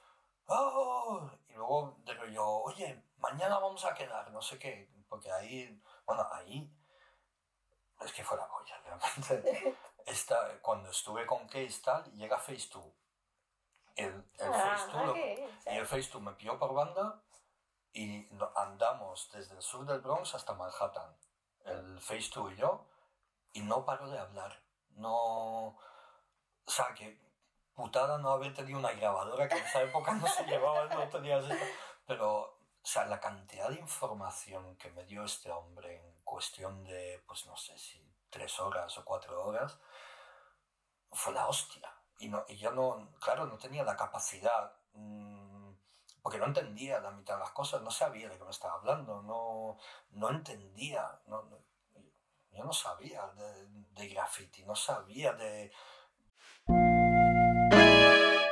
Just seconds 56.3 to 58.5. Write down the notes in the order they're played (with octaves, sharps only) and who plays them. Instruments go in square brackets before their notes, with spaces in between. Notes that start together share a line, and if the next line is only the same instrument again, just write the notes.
[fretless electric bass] A#1 A#2 F3 [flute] F5
[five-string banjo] G#3 E4 [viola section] D5 E5 G#5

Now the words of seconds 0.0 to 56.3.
Oh, y luego digo yo, oye, mañana vamos a quedar, no sé qué, porque ahí, bueno, ahí es que fue la polla, realmente. Esta, cuando estuve con Case tal, llega Face 2. El, el Ah, Face 2 lo- qué bien, sí. y el Face 2 me pilló por banda y andamos desde el sur del Bronx hasta Manhattan. El Face 2 y yo, y no paró de hablar. No. O sea, que putada no haber tenido una grabadora que en esa época no se llevaba, no tenías esto. Pero, o sea, la cantidad de información que me dio este hombre en cuestión de, pues no sé si tres horas o cuatro horas, fue la hostia. Y, no, y yo no, claro, no tenía la capacidad, mm, porque no entendía la mitad de las cosas, no sabía de qué me estaba hablando, no, no entendía, no, yo no sabía de, graffiti, no sabía de